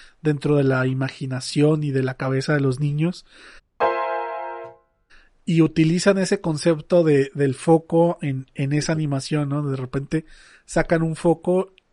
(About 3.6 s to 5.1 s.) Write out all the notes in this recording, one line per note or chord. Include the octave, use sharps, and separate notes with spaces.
F4 A#4 C5 E5 G#5 C6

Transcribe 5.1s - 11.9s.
y utilizan ese concepto de, del foco en, en esa animación, ¿no? De repente sacan un foco